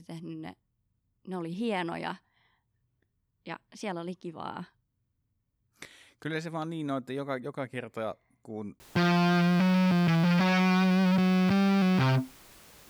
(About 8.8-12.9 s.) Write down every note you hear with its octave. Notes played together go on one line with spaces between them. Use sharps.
F3
F#3
F3
E3
F3
F#3
F#3
G3
F#3
C3